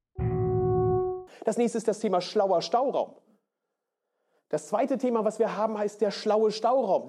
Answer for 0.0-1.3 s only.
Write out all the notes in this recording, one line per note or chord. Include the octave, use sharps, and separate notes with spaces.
D#1 A1 G#2 F#4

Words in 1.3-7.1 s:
Das nächste ist das Thema schlauer Stauraum. Das zweite Thema, was wir haben, heißt der schlaue Stauraum.